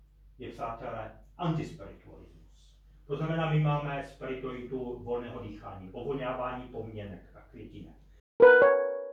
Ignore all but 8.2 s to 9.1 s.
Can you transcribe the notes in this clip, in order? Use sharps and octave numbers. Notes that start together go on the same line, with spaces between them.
A#4 B4
B4 C#5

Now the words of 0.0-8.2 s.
je přátelé antispiritualismus. To znamená, my máme spiritualitu volného dýchání, ovoňávání poměnek a květinek.